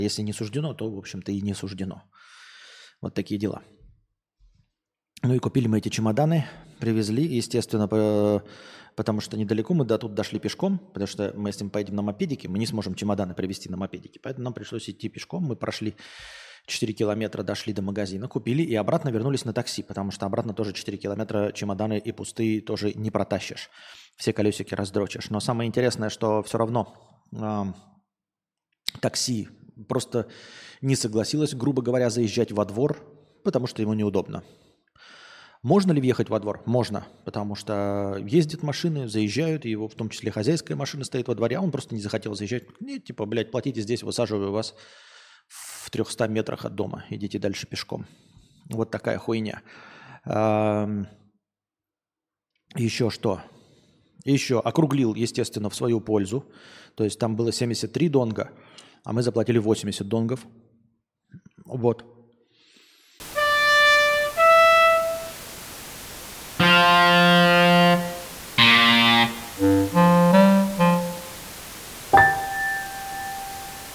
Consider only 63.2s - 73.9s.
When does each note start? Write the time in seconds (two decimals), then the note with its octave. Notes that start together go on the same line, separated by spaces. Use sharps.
63.36 D5
64.38 E5
66.60 F3 F4
68.58 A#2
69.60 G2
69.94 F3
70.33 G3
70.79 F3
72.13 G5 A6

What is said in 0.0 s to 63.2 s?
А если не суждено, то, в общем-то, и не суждено. Вот такие дела. Ну и купили мы эти чемоданы, привезли, естественно, потому что недалеко мы до тут дошли пешком, потому что мы, если мы поедем на мопедике, мы не сможем чемоданы привезти на мопедике. Поэтому нам пришлось идти пешком. Мы прошли 4 километра, дошли до магазина, купили и обратно вернулись на такси, потому что обратно тоже 4 километра чемоданы и пустые тоже не протащишь все колесики раздрочишь. Но самое интересное, что все равно э, такси просто не согласилось, грубо говоря, заезжать во двор, потому что ему неудобно. Можно ли въехать во двор? Можно, потому что ездят машины, заезжают, его в том числе хозяйская машина стоит во дворе, а он просто не захотел заезжать. Нет, типа, блядь, платите здесь, высаживаю вас в 300 метрах от дома, идите дальше пешком. Вот такая хуйня. Еще что? еще округлил, естественно, в свою пользу. То есть там было 73 донга, а мы заплатили 80 донгов. Вот.